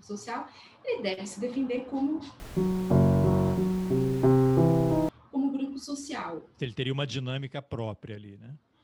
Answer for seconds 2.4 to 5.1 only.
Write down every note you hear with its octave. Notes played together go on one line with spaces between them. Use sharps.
F#3
F#1
F#3
F#3
C3
C3
E3
D#4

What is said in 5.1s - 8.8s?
como grupo social. Ele teria uma dinâmica própria ali, né?